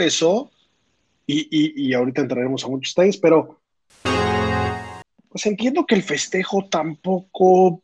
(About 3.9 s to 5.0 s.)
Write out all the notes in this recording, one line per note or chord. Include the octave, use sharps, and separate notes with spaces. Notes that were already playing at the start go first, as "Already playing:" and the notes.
F2 A2 F#4 G#4 C5 A#5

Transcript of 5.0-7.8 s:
pues entiendo que el festejo tampoco